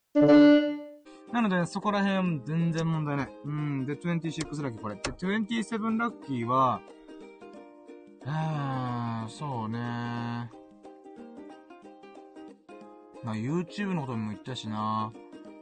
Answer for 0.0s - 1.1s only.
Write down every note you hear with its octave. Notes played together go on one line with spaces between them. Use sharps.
D4
D3
D4